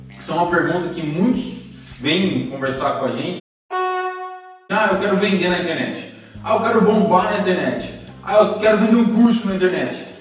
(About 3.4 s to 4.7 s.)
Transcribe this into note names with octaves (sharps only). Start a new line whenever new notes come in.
F#4